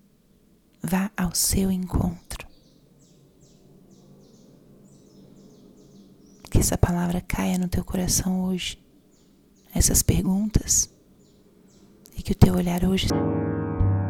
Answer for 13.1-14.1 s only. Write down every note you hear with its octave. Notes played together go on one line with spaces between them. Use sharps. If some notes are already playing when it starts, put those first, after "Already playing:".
Already playing: E2 G#2 D#3 A#3 C#4
G2